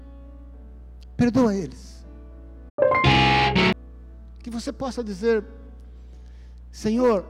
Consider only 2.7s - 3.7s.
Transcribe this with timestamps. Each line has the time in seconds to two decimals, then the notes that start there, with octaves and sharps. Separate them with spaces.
2.78 C5 D5
2.91 C6 C7
3.05 C2 F4 G#4
3.56 F#3 A3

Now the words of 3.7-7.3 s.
Que você possa dizer, Senhor,